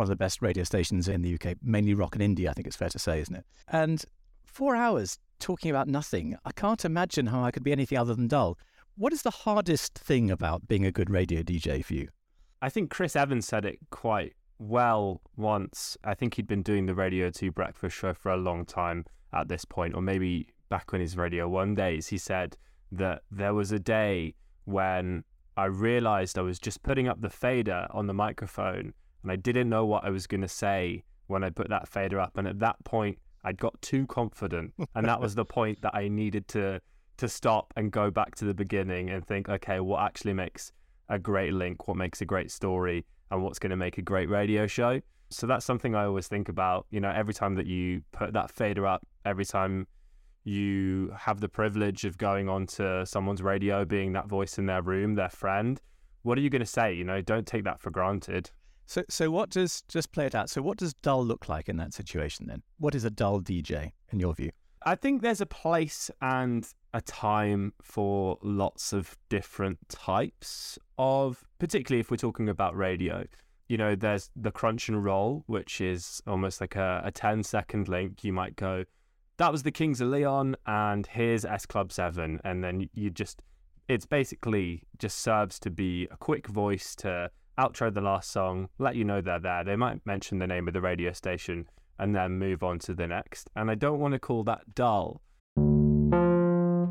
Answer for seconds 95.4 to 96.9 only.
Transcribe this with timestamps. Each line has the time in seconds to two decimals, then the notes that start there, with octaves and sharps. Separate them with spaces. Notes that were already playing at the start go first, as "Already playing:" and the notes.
95.57 D2
96.12 F3